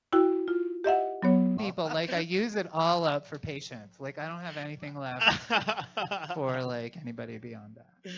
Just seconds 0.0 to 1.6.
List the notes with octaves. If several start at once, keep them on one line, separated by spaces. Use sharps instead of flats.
E4 F#4 G5
F4
G4 D#5 E5 F#5
F#3 B3 C#5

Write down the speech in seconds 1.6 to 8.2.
people like I use it all up for patience. Like I don't have anything left for like anybody beyond that